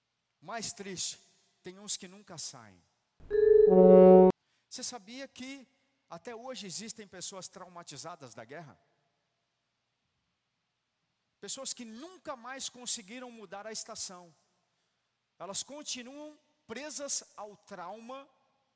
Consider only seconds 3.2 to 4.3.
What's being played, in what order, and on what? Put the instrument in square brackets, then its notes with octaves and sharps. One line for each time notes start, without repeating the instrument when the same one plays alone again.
[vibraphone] G#4 A4
[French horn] F#3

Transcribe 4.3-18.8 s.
Você sabia que até hoje existem pessoas traumatizadas da guerra? Pessoas que nunca mais conseguiram mudar a estação. Elas continuam presas ao trauma